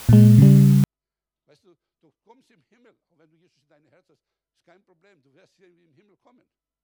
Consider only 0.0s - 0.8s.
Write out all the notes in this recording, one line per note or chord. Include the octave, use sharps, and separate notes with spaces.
A#2 G#3
C#3 G3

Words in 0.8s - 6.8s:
Weißt du, du kommst im Himmel, auch wenn du Jesus in dein Herz hast, ist kein Problem, du wirst irgendwie im Himmel kommen.